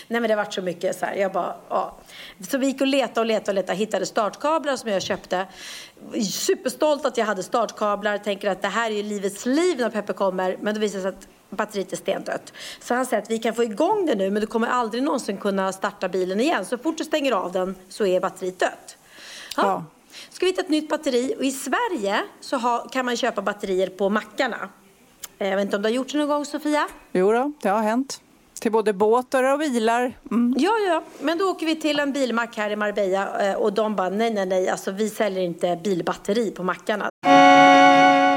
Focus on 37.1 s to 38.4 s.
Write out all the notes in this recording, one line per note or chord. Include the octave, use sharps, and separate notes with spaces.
C#4 F#5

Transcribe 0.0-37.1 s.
Nej men det vart så mycket så här, jag bara, ja. Så vi gick och letade och letade och letade, hittade startkablar som jag köpte. Superstolt att jag hade startkablar, tänker att det här är ju livets liv när Peppe kommer. Men det visade sig att batteriet är stendött. Så han säger att vi kan få igång det nu men du kommer aldrig någonsin kunna starta bilen igen. Så fort du stänger av den så är batteriet dött. Ja. Ja. Ska vi hitta ett nytt batteri och i Sverige så ha, kan man köpa batterier på mackarna. Eh, Jag vet inte om du har gjort det någon gång Sofia? Jo då, det har hänt. Till både båtar och bilar. Mm. Ja, ja, men då åker vi till en bilmack här i Marbella eh, och de bara nej, nej, nej, alltså vi säljer inte bilbatteri på mackarna.